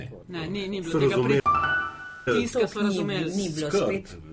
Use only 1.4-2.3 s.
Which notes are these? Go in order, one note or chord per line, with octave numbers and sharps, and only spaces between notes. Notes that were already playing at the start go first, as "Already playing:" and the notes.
D6
E6
F#6